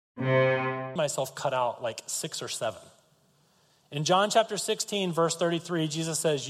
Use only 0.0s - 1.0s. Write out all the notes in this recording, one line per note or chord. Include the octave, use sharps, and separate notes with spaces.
C3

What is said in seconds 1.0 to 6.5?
myself cut out like six or seven. In John chapter 16, verse 33, Jesus says,